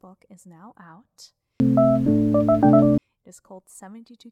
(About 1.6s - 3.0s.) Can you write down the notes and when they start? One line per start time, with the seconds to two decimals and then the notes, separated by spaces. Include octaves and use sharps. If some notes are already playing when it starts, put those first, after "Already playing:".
Already playing: C3 A3 C4
1.77 E5
2.06 A2 A3 D4
2.34 D5
2.49 E5
2.63 C3 A3 D4 G5
2.73 E5
2.82 D5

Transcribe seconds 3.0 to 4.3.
It is called 72